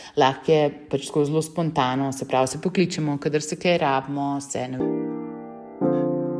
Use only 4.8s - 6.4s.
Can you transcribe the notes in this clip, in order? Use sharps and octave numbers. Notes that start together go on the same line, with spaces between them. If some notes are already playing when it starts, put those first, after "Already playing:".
Already playing: E3 A#3 D4 G4
D3 F3 C4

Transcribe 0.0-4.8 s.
lahko je pač zelo spontano, se pravi, se pokličemo, kadar se kaj rabimo, se ne